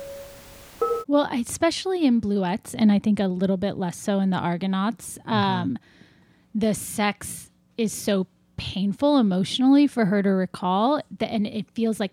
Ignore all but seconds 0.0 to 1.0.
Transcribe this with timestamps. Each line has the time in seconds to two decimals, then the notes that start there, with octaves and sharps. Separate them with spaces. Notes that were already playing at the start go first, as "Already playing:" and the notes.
Already playing: C#5
0.82 A#4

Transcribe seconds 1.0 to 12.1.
Well, especially in Bluets, and I think a little bit less so in the Argonauts, um, the sex is so painful emotionally for her to recall that, and it feels like